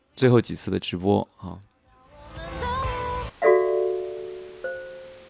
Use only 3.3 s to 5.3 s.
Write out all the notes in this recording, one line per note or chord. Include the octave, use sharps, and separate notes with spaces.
F#4 G4 A4 D5 E5 F5
C5